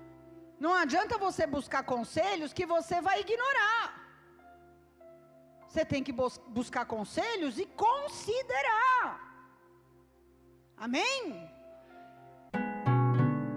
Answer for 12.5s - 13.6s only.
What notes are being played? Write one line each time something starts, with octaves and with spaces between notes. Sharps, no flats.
G#3 B3
B2 C#4
D3 B3 C#4